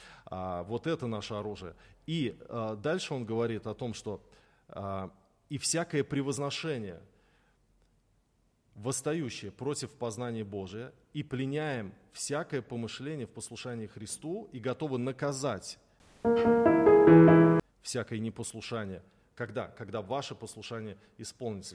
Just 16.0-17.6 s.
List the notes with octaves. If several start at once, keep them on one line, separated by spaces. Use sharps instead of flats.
A#3
A#3
E4
G#4
E3
E4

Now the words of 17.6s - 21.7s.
всякое непослушание. Когда? Когда ваше послушание исполнится.